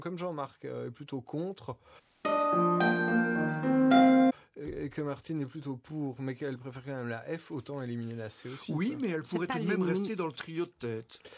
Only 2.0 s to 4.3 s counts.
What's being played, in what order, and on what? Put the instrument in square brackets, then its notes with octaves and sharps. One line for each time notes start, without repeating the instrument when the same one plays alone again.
[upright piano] D4 [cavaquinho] D#5
[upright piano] F3
[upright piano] A#3 [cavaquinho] G5
[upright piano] A#3
D#3
C4
[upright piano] C4 [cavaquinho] F5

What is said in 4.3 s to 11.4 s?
et que Martine est plutôt pour, mais qu'elle préfère quand même la F, autant éliminer la C aussi. Oui, mais elle pourrait tout de même rester dans le trio de tête.